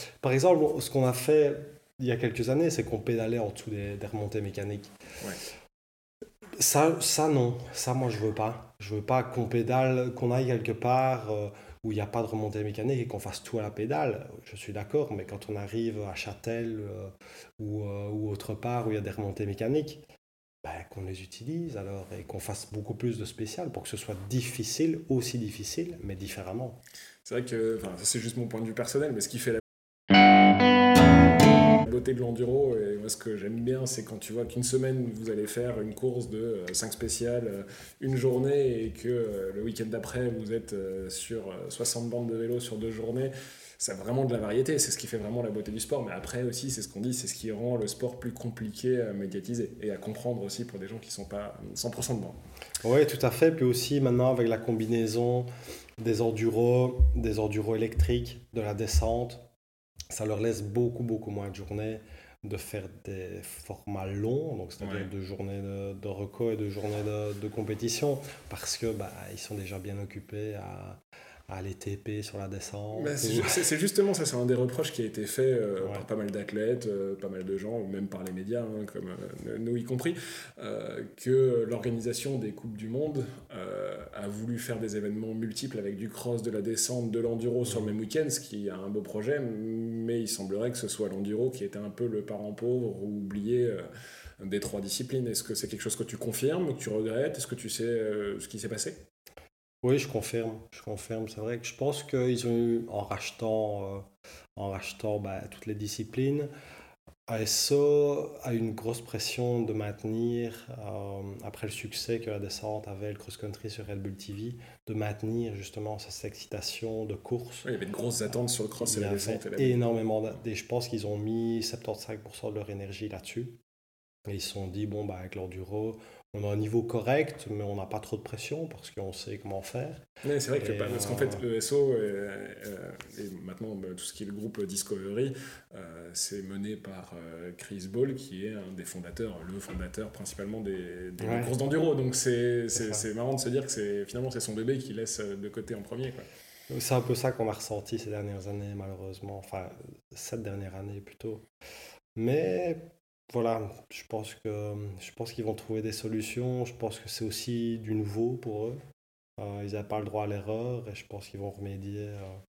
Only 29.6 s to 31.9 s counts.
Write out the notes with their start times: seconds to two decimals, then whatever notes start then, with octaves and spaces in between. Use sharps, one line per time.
30.10 G2 F#5
30.60 B3
30.95 E2 A2 C#4
31.40 D3 A3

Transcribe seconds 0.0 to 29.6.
Par exemple, ce qu'on a fait il y a quelques années, c'est qu'on pédalait en dessous des, des remontées mécaniques. Ouais. Ça, ça non, ça moi je veux pas. Je veux pas qu'on pédale, qu'on aille quelque part. Euh, où il n'y a pas de remontée mécanique et qu'on fasse tout à la pédale, je suis d'accord, mais quand on arrive à Châtel euh, ou, euh, ou, autre part où il y a des remontées mécaniques, ben, qu'on les utilise alors et qu'on fasse beaucoup plus de spécial pour que ce soit difficile, aussi difficile, mais différemment. C'est vrai que, c'est juste mon point de vue personnel, mais ce qui fait la